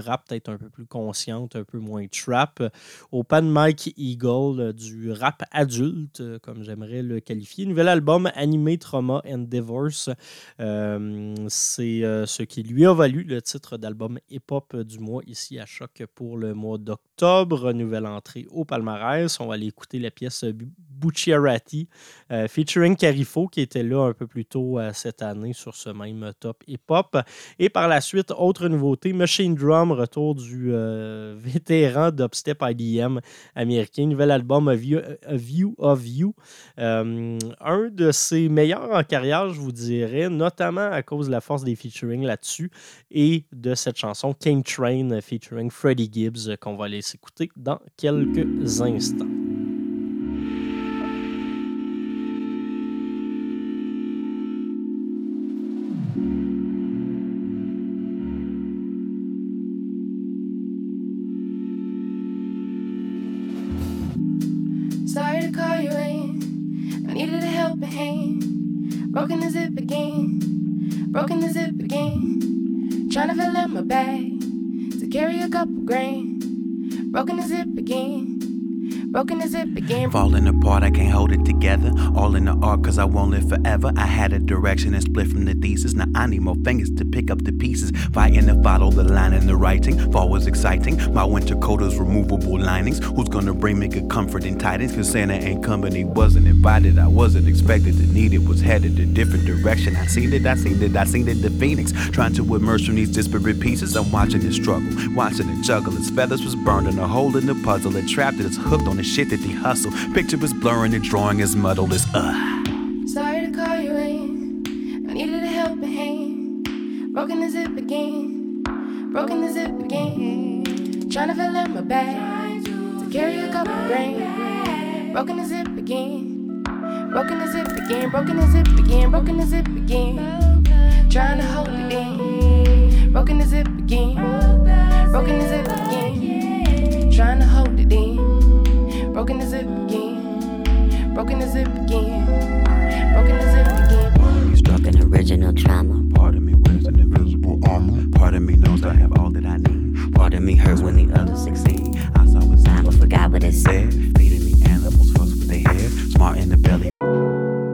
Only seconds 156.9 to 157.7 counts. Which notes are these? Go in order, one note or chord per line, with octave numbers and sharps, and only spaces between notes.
C#3 F#3 A3 B4
B4